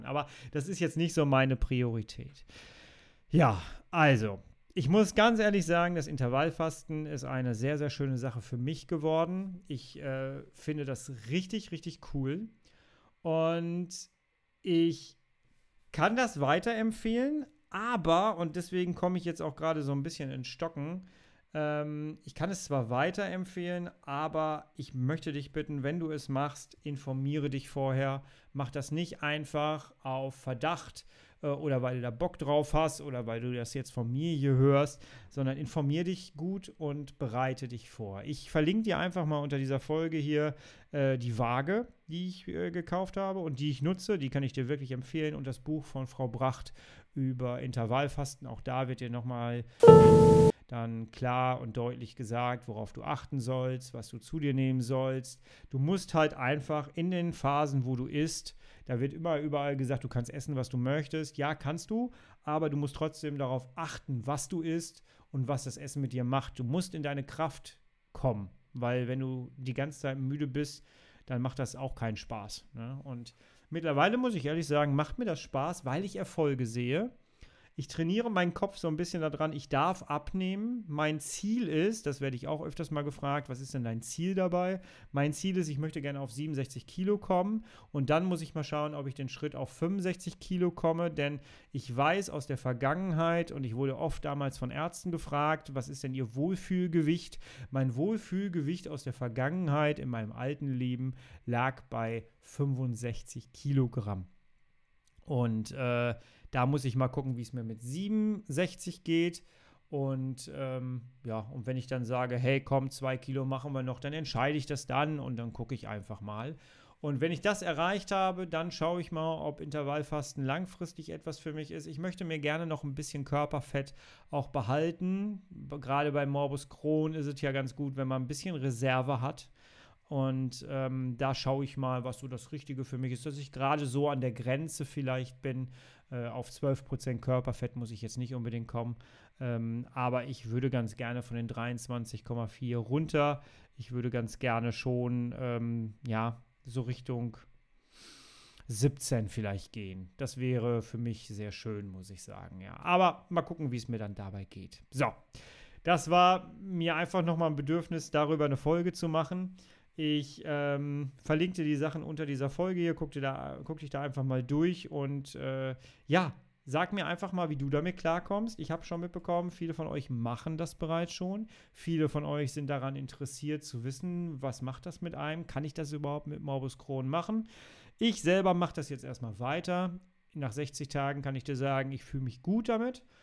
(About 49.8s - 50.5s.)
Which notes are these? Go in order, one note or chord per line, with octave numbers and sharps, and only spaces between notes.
A#4
F#1 E2 B2 F#3 A3 A4